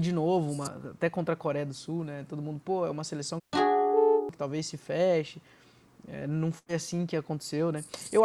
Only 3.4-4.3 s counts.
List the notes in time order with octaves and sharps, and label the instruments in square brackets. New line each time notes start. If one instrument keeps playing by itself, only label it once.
[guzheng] D4 F#4 G#4
[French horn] A4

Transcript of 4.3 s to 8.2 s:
que talvez se feche. É, não foi assim que aconteceu, né? Eu